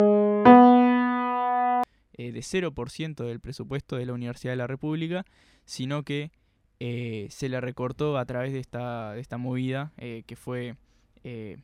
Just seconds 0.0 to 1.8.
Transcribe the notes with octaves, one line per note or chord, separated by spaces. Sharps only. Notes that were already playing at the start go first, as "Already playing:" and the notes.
Already playing: G#3
B3